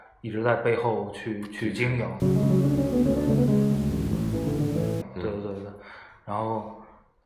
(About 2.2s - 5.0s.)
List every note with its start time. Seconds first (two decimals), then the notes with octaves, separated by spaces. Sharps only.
2.22 C#3 F#3
2.36 G#3
2.43 C#3
2.50 F#3
2.64 D2 D4
2.78 C#4
2.85 D2
2.92 B3
3.06 D2 C#4
3.16 D4
3.27 C#3 A3
3.38 B3
3.48 C#3 G#3
3.70 D2
3.90 A1
4.11 A1
4.33 A1 E3
4.47 D3
4.54 A1
4.61 D3
4.75 A2 E3